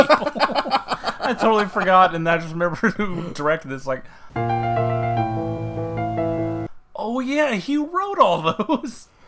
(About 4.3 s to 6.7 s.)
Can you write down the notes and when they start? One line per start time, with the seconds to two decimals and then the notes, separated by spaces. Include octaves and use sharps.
4.36 A#2 F5
4.49 G5
4.63 F5
4.76 A#2 E5
4.90 E5
5.03 F5
5.17 A2 G5
5.37 E3
5.57 A2
5.77 E3
5.97 A2 F5
6.17 E3 E5
6.37 A2